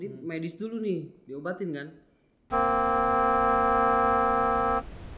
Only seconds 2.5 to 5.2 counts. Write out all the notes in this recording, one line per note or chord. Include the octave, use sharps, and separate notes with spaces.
A#3 C4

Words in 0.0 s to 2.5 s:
Ini medis dulu nih. Diobatin kan.